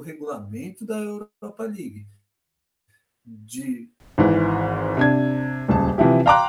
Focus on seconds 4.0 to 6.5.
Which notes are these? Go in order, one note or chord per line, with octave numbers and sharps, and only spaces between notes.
G#1 G#2 E3
C3 D4 G#6
D#1 C#2 A5
C3 E3 F3 E4 G4
F5 G5 A#5 C6 D6 F#6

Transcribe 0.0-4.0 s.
regulamento da Europa League. De